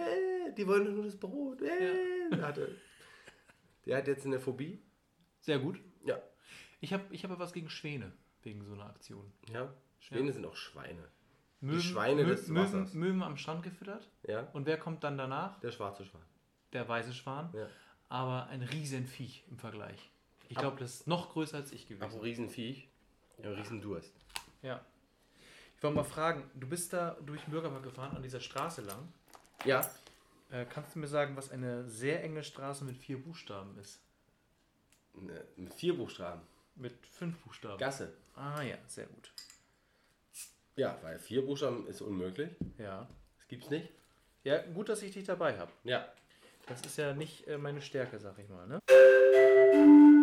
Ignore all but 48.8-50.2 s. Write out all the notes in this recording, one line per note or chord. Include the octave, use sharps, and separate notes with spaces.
G4 C5
E5
D4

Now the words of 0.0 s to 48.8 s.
Äh, die wollen doch nur das Brot. Äh, der, hatte, der hat jetzt eine Phobie. Sehr gut. Ja. Ich habe ich hab ja was gegen Schwäne, wegen so einer Aktion. ja. Schwäne sind auch Schweine. Möwen, Schweine Mö- des Möwen, Wassers. Möwen am Strand gefüttert. Ja. Und wer kommt dann danach? Der schwarze Schwan. Der weiße Schwan. Ja. Aber ein Riesenviech im Vergleich. Ich glaube, das ist noch größer als ich gewesen. Aber Riesenviech. Ja, Riesendurst. Ja. Ich wollte mal fragen, du bist da durch den Bürgerpark gefahren, an dieser Straße lang. Ja. Äh, kannst du mir sagen, was eine sehr enge Straße mit vier Buchstaben ist? Ne, Mit vier Buchstaben. Mit fünf Buchstaben. Gasse. Ah ja, sehr gut. Ja, weil vier Buchstaben ist unmöglich. Ja. Das gibt's nicht. Ja, gut, dass ich dich dabei habe. Ja. Das ist ja nicht äh, meine Stärke, sag ich mal, ne?